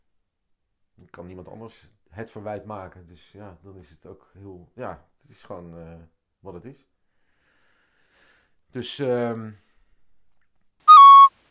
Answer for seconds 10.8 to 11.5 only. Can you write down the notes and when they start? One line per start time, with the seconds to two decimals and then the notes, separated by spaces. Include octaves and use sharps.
10.88 D#6
10.97 C#6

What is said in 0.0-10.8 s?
Ik kan niemand anders het verwijt maken. Dus ja, dan is het ook heel... Ja, het is gewoon eh, wat het is. Dus... ehm,